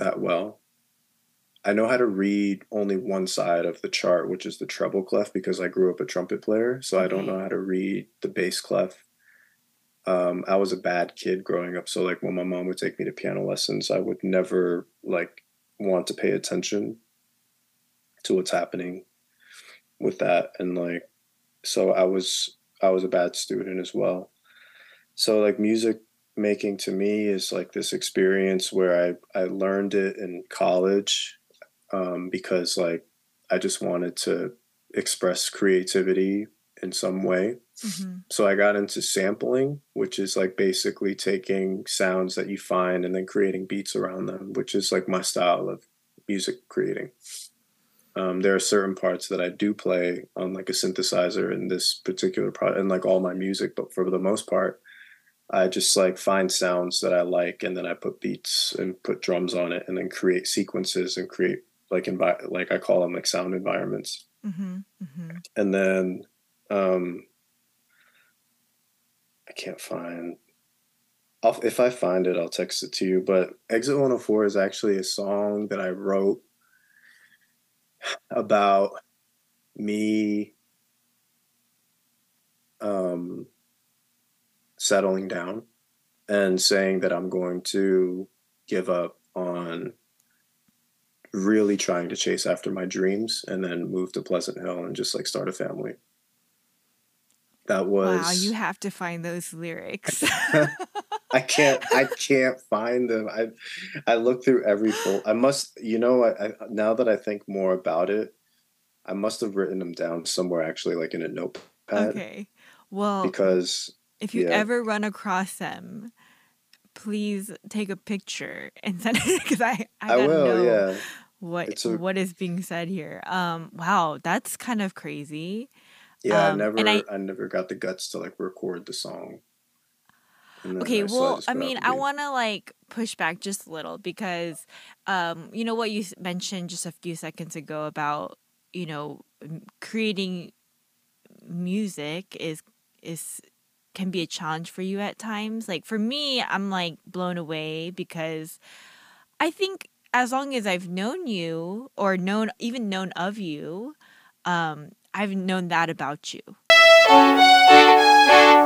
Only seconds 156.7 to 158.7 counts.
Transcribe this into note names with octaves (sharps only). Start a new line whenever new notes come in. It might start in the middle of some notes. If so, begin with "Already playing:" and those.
Already playing: E5
C#4 F#4 A4
F#5
D4 F#4 A4
G#5
D4 F#4 A4